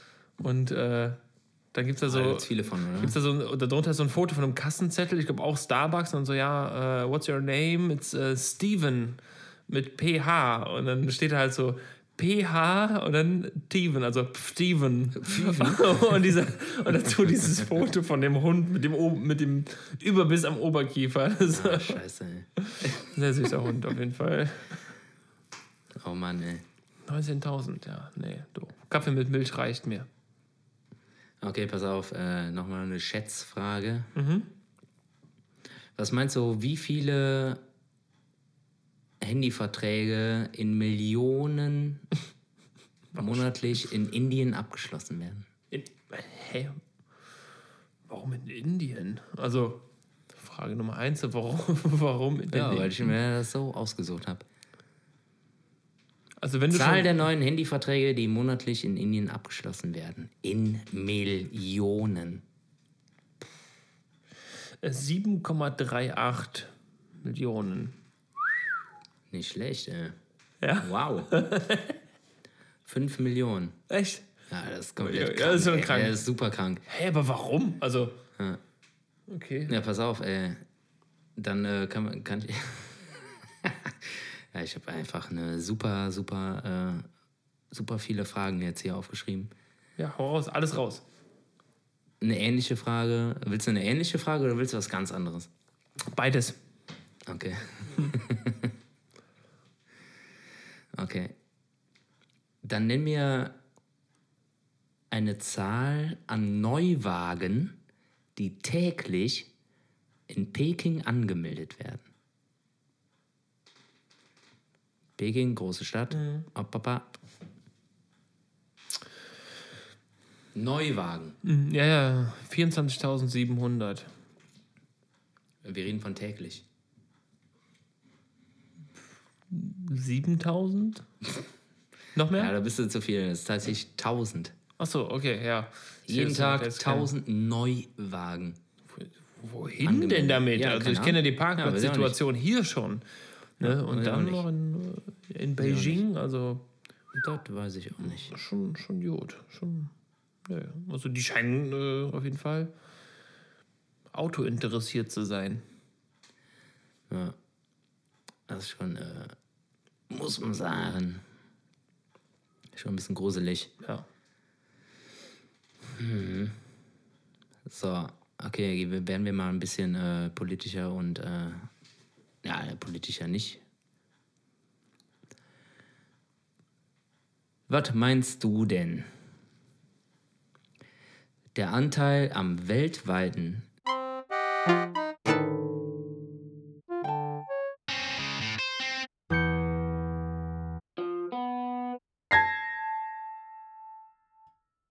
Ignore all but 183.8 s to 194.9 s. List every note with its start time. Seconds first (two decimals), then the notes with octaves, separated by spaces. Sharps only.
183.86 C4 B5 C6
184.31 G4 D#5 F#5
184.66 F3 F4
184.95 D#4 B5
185.26 A2 D3 D#3 A4 B4 A5
186.90 F4
187.04 D3 G5 A5
187.49 C#5
187.89 C4 C#4
188.18 C#3 G#3
188.41 A2
188.59 C5
188.80 C4
189.30 E2 G6 C#7
190.98 F3
191.32 B3
192.31 A5 G#6 A#6 C7